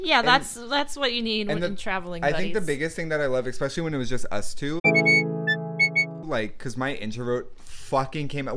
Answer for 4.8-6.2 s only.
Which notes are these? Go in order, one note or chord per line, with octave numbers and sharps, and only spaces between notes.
C#3 E3 A3 E4 G#4 D7
C#7
C#7
A6
C#7
C#7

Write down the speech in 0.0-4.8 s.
Yeah, that's that's what you need and when the- traveling. I think the biggest thing that I love, especially when it was just us two,